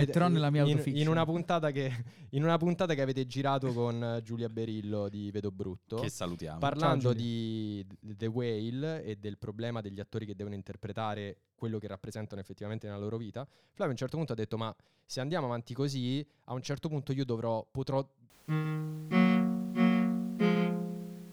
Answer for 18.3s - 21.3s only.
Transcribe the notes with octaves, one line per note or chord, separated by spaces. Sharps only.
D#3
F#3 A#3
F#3 A#3
F3 G#3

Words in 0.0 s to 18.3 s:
metterò nella mia in, in una puntata che in una puntata che avete girato con eh, Giulia Berillo di Vedo Brutto. Che salutiamo. Parlando Ciao, di The Whale e del problema degli attori che devono interpretare quello che rappresentano effettivamente nella loro vita, Flavio a un certo punto ha detto: Ma se andiamo avanti così, a un certo punto io dovrò, potrò